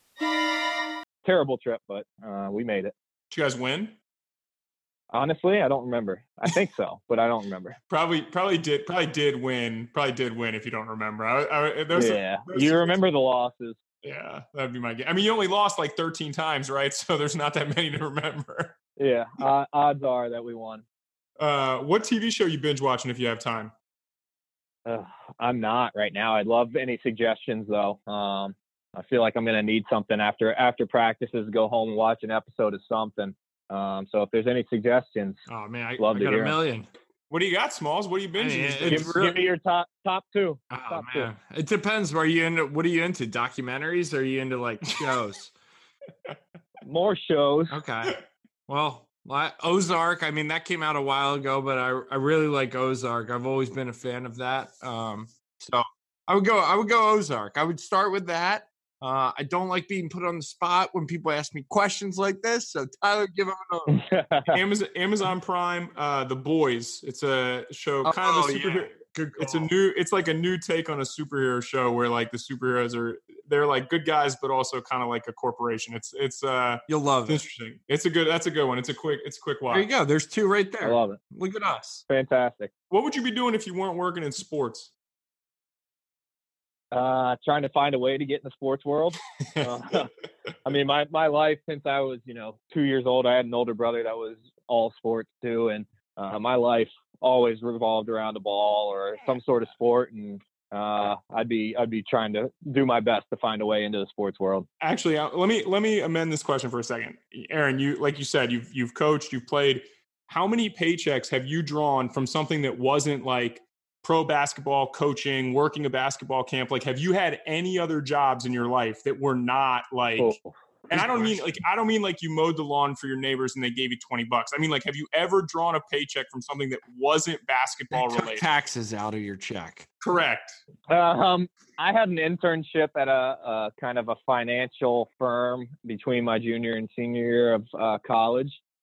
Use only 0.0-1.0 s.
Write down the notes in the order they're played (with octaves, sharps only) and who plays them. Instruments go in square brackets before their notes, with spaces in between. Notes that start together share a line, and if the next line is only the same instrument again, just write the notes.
[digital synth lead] D#4 [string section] D5 B5 A#6 [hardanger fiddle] F5